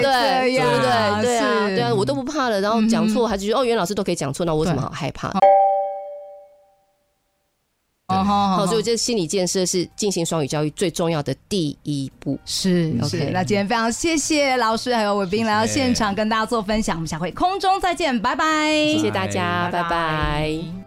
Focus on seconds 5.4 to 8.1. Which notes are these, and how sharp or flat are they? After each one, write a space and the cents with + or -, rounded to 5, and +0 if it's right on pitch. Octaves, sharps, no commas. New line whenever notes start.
D5 -20 G5 +0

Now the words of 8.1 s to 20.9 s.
哦好所以我觉得心理建设是进行双语教育最重要的第一步。是 OK 是，那今天非常谢谢老师还有伟斌来到现场跟大家做分享，我们下回空中再见，拜拜，谢谢大家，拜拜拜拜